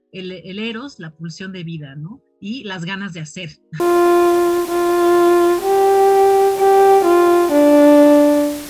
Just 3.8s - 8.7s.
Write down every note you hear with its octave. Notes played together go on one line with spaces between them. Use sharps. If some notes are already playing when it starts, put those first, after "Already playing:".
Already playing: F4
F4
G4
G4
F4
D4